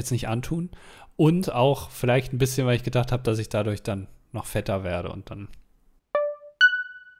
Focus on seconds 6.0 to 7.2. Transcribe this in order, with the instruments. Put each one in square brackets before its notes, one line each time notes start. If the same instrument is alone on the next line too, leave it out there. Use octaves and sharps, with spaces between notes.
[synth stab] D5
F#6